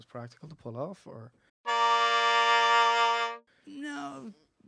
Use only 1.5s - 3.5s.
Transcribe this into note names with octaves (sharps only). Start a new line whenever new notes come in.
A#3 D5 A#5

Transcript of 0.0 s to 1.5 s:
practical to pull off, or